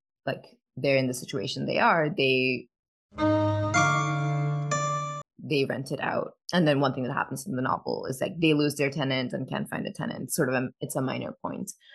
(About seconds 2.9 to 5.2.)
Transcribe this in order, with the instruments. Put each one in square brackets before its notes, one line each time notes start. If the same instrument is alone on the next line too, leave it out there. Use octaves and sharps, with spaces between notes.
[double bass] G#2 D#4
[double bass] D3 [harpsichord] F5 C#6 D6
[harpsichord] D5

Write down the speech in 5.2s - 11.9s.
they rent it out. And then one thing that happens in the novel is like they lose their tenant and can't find a tenant. Sort of a, it's a minor point